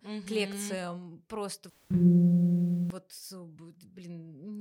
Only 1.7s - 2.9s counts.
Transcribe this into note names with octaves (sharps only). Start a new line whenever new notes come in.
F3 F#3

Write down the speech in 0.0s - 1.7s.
mm-hmm. к лекциям. Просто